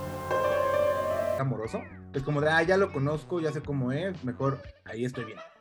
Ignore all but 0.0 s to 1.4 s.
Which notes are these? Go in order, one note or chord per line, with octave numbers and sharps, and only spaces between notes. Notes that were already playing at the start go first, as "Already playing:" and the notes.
Already playing: F#1 F2 D3 C5
C5
D5
C#5
D5
D#5
E5
D#5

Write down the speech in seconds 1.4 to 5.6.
amoroso. Es como de, ah, ya lo conozco, ya sé cómo es, mejor ahí estoy bien.